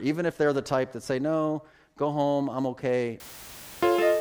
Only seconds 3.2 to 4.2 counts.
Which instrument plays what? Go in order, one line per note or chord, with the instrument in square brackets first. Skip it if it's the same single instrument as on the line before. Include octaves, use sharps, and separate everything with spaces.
[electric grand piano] F4 [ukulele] A4 C#5
[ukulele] A4 D#5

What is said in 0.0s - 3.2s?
Even if they're the type that say, No, go home, I'm okay.